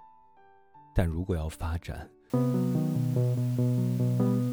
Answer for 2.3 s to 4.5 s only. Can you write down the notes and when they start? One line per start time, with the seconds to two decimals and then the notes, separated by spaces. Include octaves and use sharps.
2.34 C3 B3
2.54 F#3
2.75 D#3
2.95 B2
3.16 B2
3.37 B2
3.58 B2
3.78 F#3
4.00 B2
4.20 G3 B3